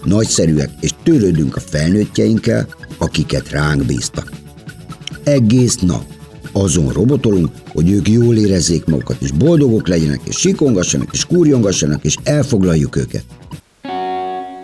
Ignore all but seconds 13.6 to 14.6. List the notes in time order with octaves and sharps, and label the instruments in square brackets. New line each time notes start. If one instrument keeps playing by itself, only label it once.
[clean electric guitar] C#4 F#4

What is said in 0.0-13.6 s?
nagyszerűek, és törődünk a felnőttjeinkkel, akiket ránk bíztak. Egész nap azon robotolunk, hogy ők jól érezzék magukat, és boldogok legyenek, és sikongassanak, és kurjongassanak, és elfoglaljuk őket.